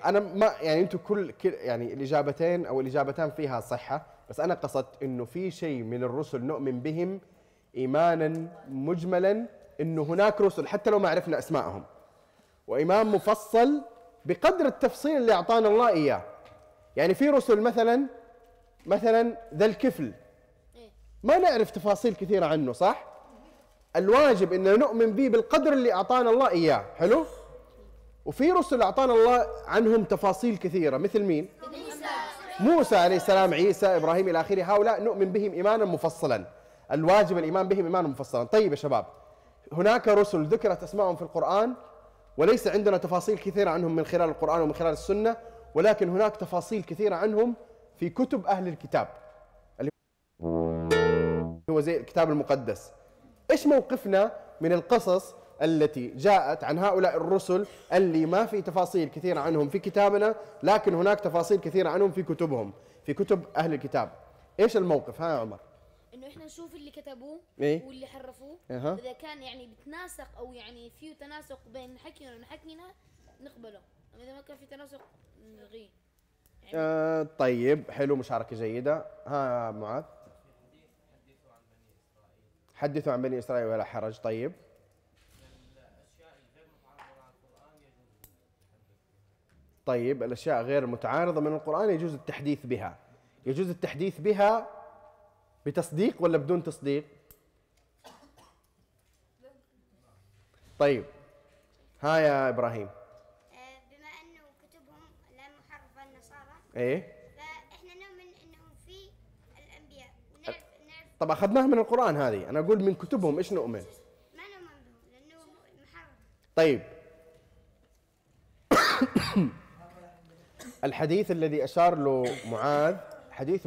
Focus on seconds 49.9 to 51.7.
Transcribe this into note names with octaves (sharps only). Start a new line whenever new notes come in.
E2
A4 A#4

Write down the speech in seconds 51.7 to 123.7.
هو زي الكتاب المقدس. إيش موقفنا من القصص التي جاءت عن هؤلاء الرسل اللي ما في تفاصيل كثيرة عنهم في كتابنا لكن هناك تفاصيل كثيرة عنهم في كتبهم في كتب أهل الكتاب. إيش الموقف؟ ها يا عمر. إنه إحنا نشوف اللي كتبوه إيه؟ واللي حرفوه. أها. إذا كان يعني بتناسق أو يعني فيه تناسق بين حكينا وحكينا نقبله. أما إذا ما كان في تناسق نلغيه. يعني آه طيب حلو مشاركة جيدة. ها معاذ. حدثوا عن بني إسرائيل ولا حرج. طيب. طيب الأشياء غير المتعارضه من القرآن يجوز التحديث بها. يجوز التحديث بها بتصديق ولا بدون تصديق؟ طيب ها يا إبراهيم. آه، بما أنه كتبهم لا محرفه النصارى إيه؟ فإحنا نؤمن إنه في الأنبياء. ونعرف نعرف طب أخذناها من القرآن هذه. أنا أقول من كتبهم إيش نؤمن؟ ما نؤمن بهم لأنه محرف. طيب. الحديث الذي أشار له معاذ حديث